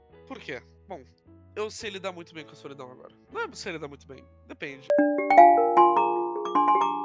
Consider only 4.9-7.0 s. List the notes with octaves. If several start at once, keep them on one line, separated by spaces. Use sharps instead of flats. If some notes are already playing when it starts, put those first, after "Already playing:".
Already playing: D5
D4
G4
G5
F4 F5 G#5
A#4
F4 G#5 C6
G#4 A#5 D6
F4
G#4
D6
D4 G#5 C6
G#5 C6
G4
A#5 D6